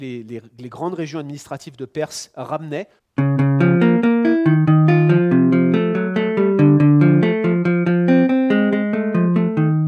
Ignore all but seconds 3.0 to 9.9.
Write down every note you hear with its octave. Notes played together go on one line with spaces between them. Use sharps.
C#3
C#3
F3
A#3
A#3
E4
D#3
D#3
F4
F3
C3
F3
A3
F#3
A3
G3
D3
D3
F3
A3
F3
F3
F3
C4
C4
G#3
G#3
A3
F3
A3
D#3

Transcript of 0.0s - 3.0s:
les, grandes régions administratives de Perse ramenaient.